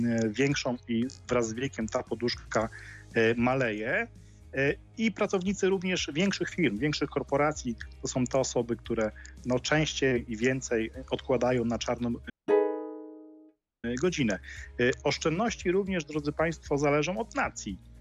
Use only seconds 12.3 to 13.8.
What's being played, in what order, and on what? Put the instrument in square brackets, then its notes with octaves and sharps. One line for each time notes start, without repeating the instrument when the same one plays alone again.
[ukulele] D#4 G#4 A4 B4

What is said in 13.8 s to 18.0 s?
godzinę. Oszczędności również, drodzy Państwo, zależą od nacji.